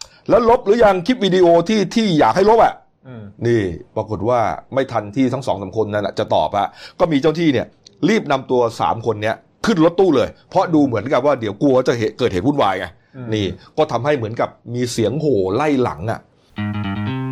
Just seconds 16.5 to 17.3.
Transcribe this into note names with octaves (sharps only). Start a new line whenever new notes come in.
G#2
G#2
G2
G#2
C3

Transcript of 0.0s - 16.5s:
แล้วลบหรือยังคลิปวิดีโอที่ที่อยากให้ลบอะอืมนี่ปรากฏว่าไม่ทันที่ทั้งสองสามคนนั้นน่ะจะตอบอะก็มีเจ้าที่เนี่ยรีบนำตัวสามคนเนี้ยขึ้นรถตู้เลย เพราะดูเหมือนกับว่าเดี๋ยวกลัวจะเหตุเกิดเหตุวุ่นวายไงอืมนี่ก็ทำให้เหมือนกับมีเสียงโห่ไล่หลังอะ